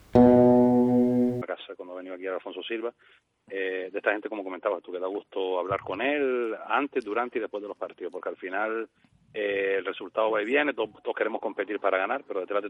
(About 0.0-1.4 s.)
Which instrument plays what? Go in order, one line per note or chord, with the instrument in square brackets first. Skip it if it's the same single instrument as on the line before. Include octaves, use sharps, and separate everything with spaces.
[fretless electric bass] B2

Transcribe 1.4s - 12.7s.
a casa, cuando ha venido aquí a Alfonso Silva, eh, de esta gente, como comentabas tú, que da gusto hablar con él antes, durante y después de los partidos, porque al final eh, el resultado va y viene, todos, todos queremos competir para ganar, pero detrás de